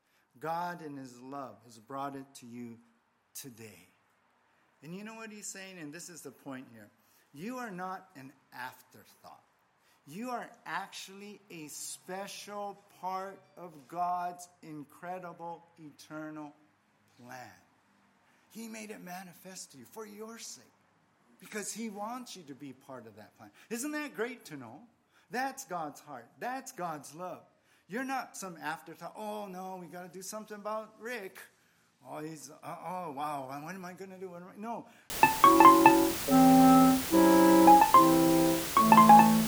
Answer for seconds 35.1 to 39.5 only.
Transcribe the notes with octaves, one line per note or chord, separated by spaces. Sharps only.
A5
F#3 C#4 E4 C#6
A5
C6
A5
C#3 E3 C4
C3 F#3 C#4 E4
G#5
A5
C3 E3 C4 E4 C6
A2 E3 A3 C#6
A5
C6
G#5
A5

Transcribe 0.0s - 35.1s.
God in His love has brought it to you today. And you know what He's saying? And this is the point here. You are not an afterthought. You are actually a special part of God's incredible eternal plan. He made it manifest to you for your sake because He wants you to be part of that plan. Isn't that great to know? That's God's heart. That's God's love. You're not some afterthought. Oh no, we got to do something about Rick. Oh, he's. Uh, oh wow. What am I going to do? No,